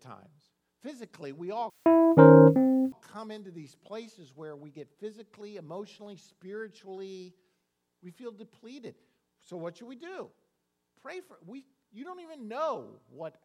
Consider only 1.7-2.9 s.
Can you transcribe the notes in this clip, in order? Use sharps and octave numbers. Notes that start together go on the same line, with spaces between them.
E4
D#3 C#4 A#4 C5
C4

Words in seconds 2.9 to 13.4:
come into these places where we get physically, emotionally, spiritually, we feel depleted. So, what should we do? Pray for we. You don't even know what.